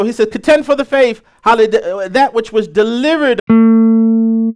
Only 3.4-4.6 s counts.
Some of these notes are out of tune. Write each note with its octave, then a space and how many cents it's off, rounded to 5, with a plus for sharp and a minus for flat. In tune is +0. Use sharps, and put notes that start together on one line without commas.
A3 +40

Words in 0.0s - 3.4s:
he said, contend for the faith, hallelujah, that which was delivered